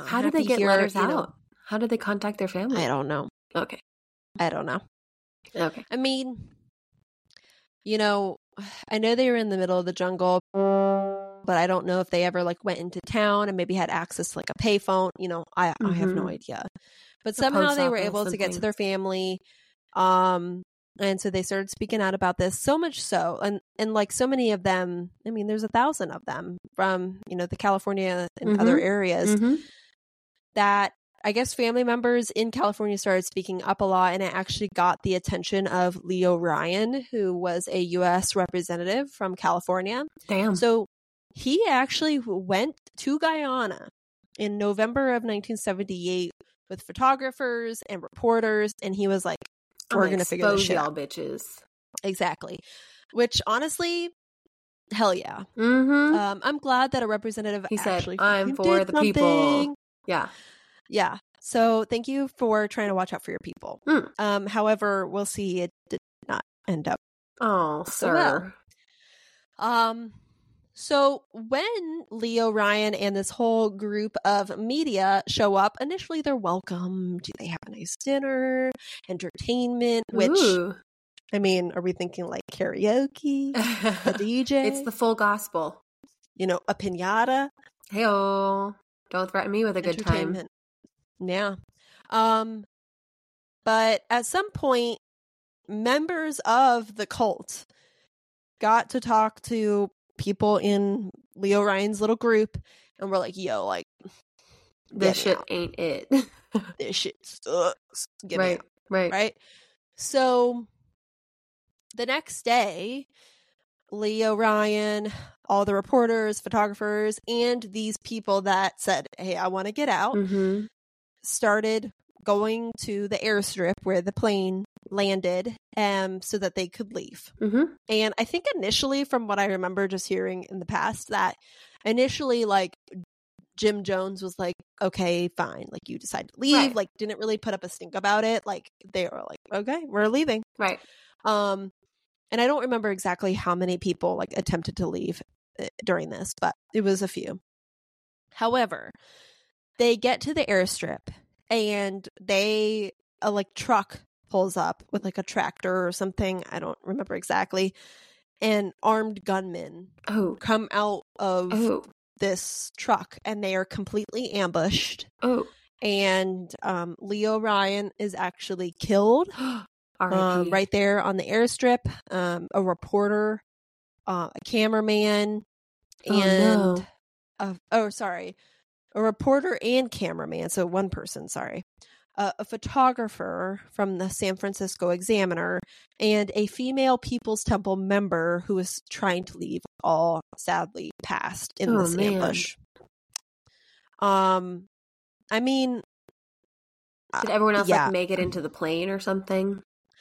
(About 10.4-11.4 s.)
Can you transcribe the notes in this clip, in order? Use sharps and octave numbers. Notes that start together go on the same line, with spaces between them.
G3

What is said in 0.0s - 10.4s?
not. How did they get here," letters out? know. How did they contact their family? I don't know. Okay. I don't know. Okay. I mean, you know, I know they were in the middle of the jungle,